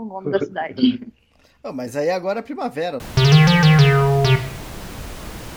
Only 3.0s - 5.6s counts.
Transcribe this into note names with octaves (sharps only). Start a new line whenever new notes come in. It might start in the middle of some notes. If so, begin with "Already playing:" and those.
C3
C#3
D#3
F3
D#3
C#3
C3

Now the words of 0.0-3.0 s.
o nome da cidade. Mas aí agora é primavera,